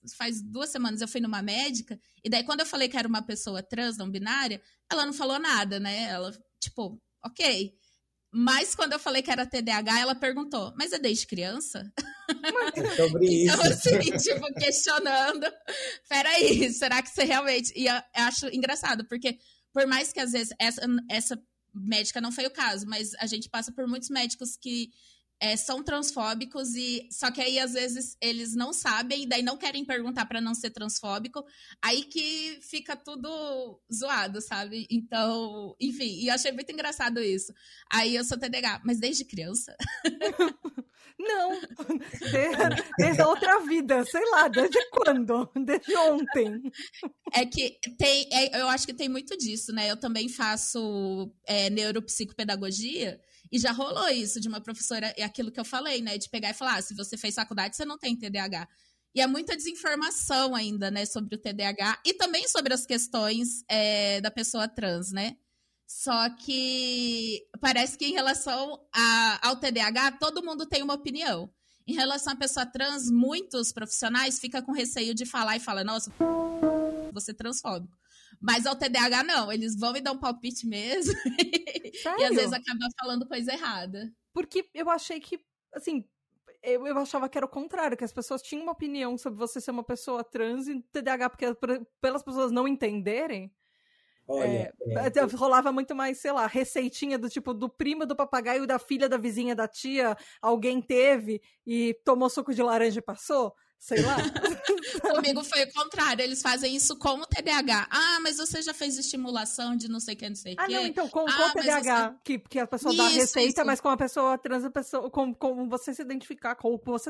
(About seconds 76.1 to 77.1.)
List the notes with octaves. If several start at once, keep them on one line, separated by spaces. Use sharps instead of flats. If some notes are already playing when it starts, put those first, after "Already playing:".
E4
D#4